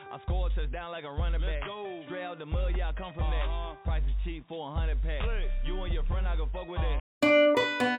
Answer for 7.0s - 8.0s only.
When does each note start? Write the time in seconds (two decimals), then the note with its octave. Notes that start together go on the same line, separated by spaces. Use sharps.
7.22 D4
7.57 B4
7.80 B3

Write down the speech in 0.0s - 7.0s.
I score a touchdown like a running back. Straight out the mud, yeah, I come from Uh-huh. that. Price is cheap for a hundred pack. You and your friend, I can fuck with that.